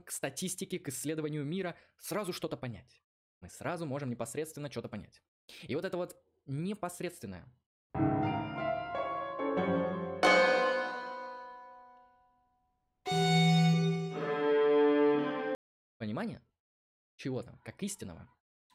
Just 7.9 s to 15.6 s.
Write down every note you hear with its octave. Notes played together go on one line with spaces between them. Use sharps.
C#2 A2 D#3
F5 A#5 D7
E5 F5 C6
C#5 C6 C#6
C#4 A4 C5 C#5
F#2 F3 G3 C5 C#5 F#5
B3 C5 F#5
E3 G4 F#5
D3
C4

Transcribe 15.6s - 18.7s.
понимание чего-то, как истинного,